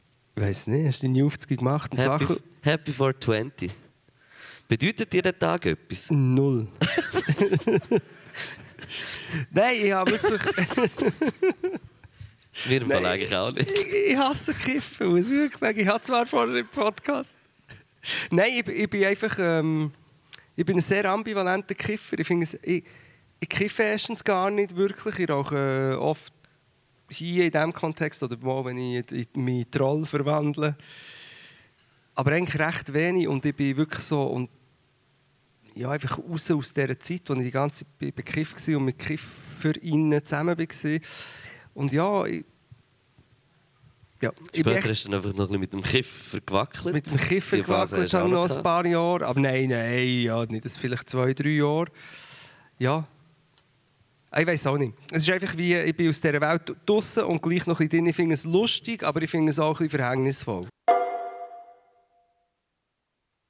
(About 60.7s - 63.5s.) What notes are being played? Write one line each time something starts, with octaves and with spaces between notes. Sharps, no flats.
G4 B4 F5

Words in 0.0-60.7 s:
Ich weiss nicht, hast du deine Aufzüge gemacht und Happy, Sachen... Happy 420. Bedeutet dir der Tag etwas? Null. Nein, ich habe wirklich... Fall Nein. eigentlich auch nicht. ich, ich hasse Kiffen, muss ich wirklich sagen. Ich habe zwar vorher im Podcast... Nein, ich, ich bin einfach... Ähm, ich bin ein sehr ambivalenter Kiffer. Ich finde. Ich, ich kiffe erstens gar nicht wirklich. Ich rauche äh, oft hier in diesem Kontext oder mal, wenn ich in in meinen Troll verwandle. Aber eigentlich recht wenig und ich bin wirklich so... Und ja, einfach raus aus dieser Zeit, wo ich die ganze Zeit be- bekifft war und mit KifferInnen zusammen war. Und ja, ich, ja, Später echt du dann einfach noch ein bisschen mit dem Kiffer gewackelt. mit dem Kiffer gewackelt, ich noch gehabt. ein paar Jahre. Aber nein, nein, ja, nicht das vielleicht zwei, drei Jahre. Ja. Ich weiß auch nicht. Es ist einfach wie, ich bin aus dieser Welt draußen und gleich noch ein bisschen drin. Ich finde es lustig, aber ich finde es auch ein bisschen verhängnisvoll.